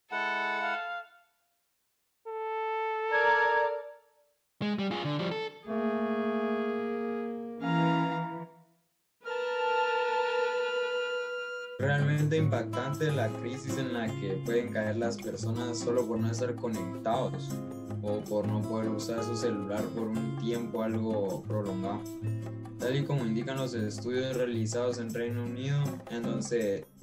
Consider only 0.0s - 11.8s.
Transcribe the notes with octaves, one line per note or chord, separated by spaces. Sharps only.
G#3 E4 A4 F#5
F5
A4
A#4 D5 G#6
G#3
G3
F4 G#4
D3
F3 G3
A4
A3 A#3 G#4
E3 C#4 F5 A#5
A#4 B4 A5 F6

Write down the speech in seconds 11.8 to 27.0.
realmente impactante la crisis en la que pueden caer las personas solo por no estar conectados o por no poder usar su celular por un tiempo algo prolongado. Tal y como indican los estudios realizados en Reino Unido, en donde